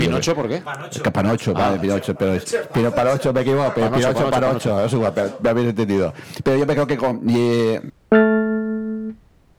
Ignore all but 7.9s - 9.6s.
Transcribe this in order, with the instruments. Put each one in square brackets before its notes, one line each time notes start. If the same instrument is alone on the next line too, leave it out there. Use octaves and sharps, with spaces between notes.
[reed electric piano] A3 F6 A6